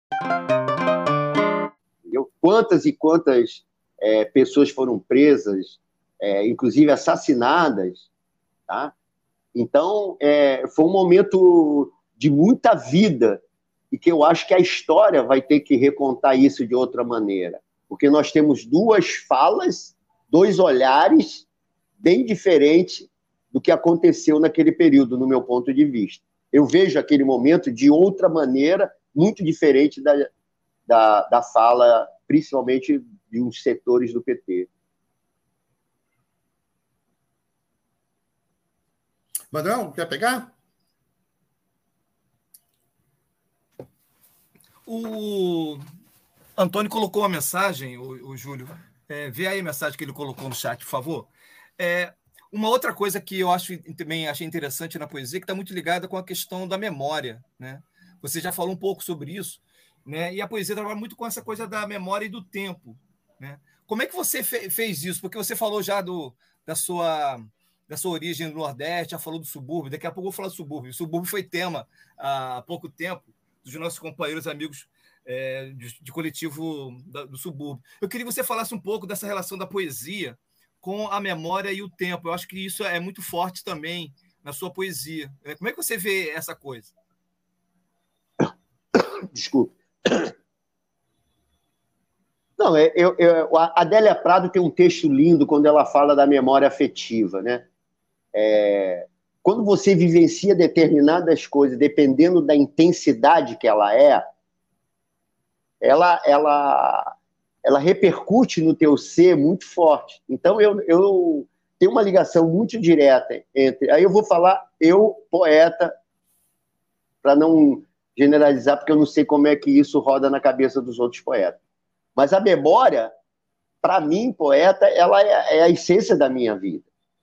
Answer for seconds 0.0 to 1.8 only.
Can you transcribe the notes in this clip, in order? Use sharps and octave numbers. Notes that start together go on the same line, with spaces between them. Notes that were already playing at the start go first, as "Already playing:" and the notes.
G5
F3 C4
F5
C3 D#5
D5
F3 C4
D#5
D3 D5
F3 G#3 D4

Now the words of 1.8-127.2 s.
Entendeu? Quantas e quantas é, pessoas foram presas, é, inclusive assassinadas, tá? Então, é, foi um momento de muita vida e que eu acho que a história vai ter que recontar isso de outra maneira, porque nós temos duas falas, dois olhares bem diferentes do que aconteceu naquele período, no meu ponto de vista. Eu vejo aquele momento de outra maneira, muito diferente da, da, da fala, principalmente de uns setores do PT. Manuel, quer pegar? O Antônio colocou uma mensagem, o, o Júlio. É, vê aí a mensagem que ele colocou no chat, por favor. É, uma outra coisa que eu acho também achei interessante na poesia, que está muito ligada com a questão da memória. Né? Você já falou um pouco sobre isso, né? e a poesia trabalha muito com essa coisa da memória e do tempo. Né? Como é que você fe fez isso? Porque você falou já do, da sua da sua origem no Nordeste, já falou do subúrbio, daqui a pouco eu vou falar do subúrbio. O subúrbio foi tema há pouco tempo dos nossos companheiros amigos é, de, de, coletivo da, do subúrbio. Eu queria que você falasse um pouco dessa relação da poesia com a memória e o tempo. Eu acho que isso é muito forte também na sua poesia. É, como é que você vê essa coisa? Desculpe. Não, é, eu, eu, a Adélia Prado tem um texto lindo quando ela fala da memória afetiva, né? É, quando você vivencia determinadas coisas, dependendo da intensidade que ela é, ela, ela, ela repercute no teu ser muito forte. Então, eu, eu tenho uma ligação muito direta entre. Aí eu vou falar eu, poeta, para não generalizar, porque eu não sei como é que isso roda na cabeça dos outros poetas. Mas a memória, para mim, poeta, ela é, é, a essência da minha vida.